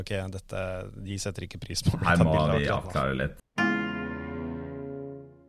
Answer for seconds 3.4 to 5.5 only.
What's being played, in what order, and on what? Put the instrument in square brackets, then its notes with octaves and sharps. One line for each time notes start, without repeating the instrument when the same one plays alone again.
[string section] E2 [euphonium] C#3 [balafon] G#3 A#3 E4 [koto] F4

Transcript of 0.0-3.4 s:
ok, dette, de setter ikke pris på Her må vi avklare litt,